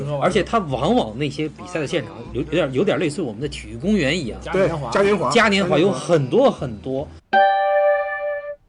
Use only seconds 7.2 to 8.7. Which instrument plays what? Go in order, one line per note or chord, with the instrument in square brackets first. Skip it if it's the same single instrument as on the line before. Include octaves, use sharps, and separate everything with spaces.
[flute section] D5 [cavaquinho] G5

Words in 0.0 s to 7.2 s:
而且它往往那些比赛的现场有有点有点类似于我们的体育公园一样，对嘉年华，嘉年华，嘉年华有很多很多。